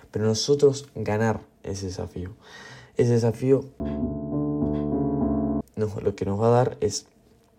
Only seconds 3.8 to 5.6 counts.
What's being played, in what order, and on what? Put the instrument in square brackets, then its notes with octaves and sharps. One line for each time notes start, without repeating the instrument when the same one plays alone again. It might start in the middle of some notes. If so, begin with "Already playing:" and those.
Already playing: [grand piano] D2 C#3
D2
D3
D2
C#3
D2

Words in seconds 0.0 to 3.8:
pero nosotros ganar ese desafío. Ese desafío